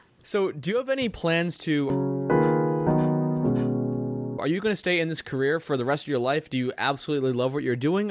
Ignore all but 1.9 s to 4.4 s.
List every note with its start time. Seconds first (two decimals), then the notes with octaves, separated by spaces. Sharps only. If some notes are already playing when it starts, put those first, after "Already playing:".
Already playing: C#3 F#3 C#4
2.30 D#3 A#3 F4 G#4 B4
2.86 D#3 F#3 B3 D#4
3.43 B2 G#3 C#4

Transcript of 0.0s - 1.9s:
So, do you have any plans to?